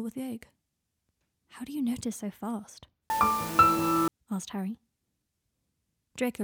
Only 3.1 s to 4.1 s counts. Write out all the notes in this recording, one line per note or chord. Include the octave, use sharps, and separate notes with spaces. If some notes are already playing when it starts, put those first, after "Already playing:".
Already playing: A5
A3 D6
E3
E3 E6
E3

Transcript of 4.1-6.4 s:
asked Harry. Draco